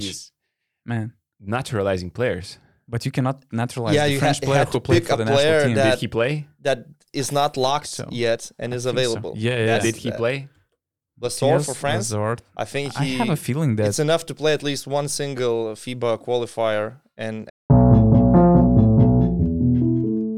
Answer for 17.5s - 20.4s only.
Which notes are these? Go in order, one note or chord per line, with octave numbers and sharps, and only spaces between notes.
B1
A2
B1
F3
B1
A2
B1
F3
E2
B2
E4
A3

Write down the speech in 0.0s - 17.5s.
he's Man, naturalizing players. but you cannot naturalize Yeah, the you French ha- player who to played pick for a the player national team. that- Did he play? that is not locked So. yet and is think so. available. Yeah, yeah. That's Did he the- play? Lessort Yes, for France? Lazard. I think I he. have a feeling that it's enough to play at least one single FIBA qualifier, and